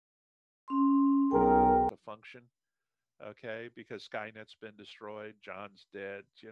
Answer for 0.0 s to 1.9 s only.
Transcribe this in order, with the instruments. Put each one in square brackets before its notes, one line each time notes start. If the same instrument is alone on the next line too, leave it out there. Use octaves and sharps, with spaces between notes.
[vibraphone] C#4 C6
[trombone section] B1 G#4 A#4 [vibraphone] G5